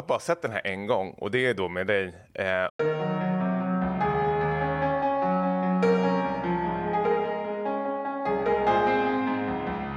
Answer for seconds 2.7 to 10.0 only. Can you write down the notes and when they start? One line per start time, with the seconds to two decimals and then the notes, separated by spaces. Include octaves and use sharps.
2.79 D#3 A#4
2.99 F#3
3.21 F#3
3.40 C3
3.60 F#3
3.82 C#2
4.01 D#2 G#4
4.21 G#3
4.41 D#2
4.61 C#4
4.82 C#4
5.02 C#4
5.22 F#3
5.43 C#4
5.62 F#3
5.83 C3 A#4
6.03 C#4
6.24 C2
6.43 F3
6.64 G#2
6.84 G#3
6.93 G#4
7.04 G#3 A#4
7.24 G#3
7.45 G#3
7.65 C#4
7.85 C#4
8.05 C#4
8.25 C2 G#4
8.46 G#3 A#4
8.66 A#2 G#4 C5
8.87 C4
9.06 G#2
9.27 G#2
9.48 C#2
9.67 C#2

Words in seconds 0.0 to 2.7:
bara sett den här en gång och det är då med dig. Eh,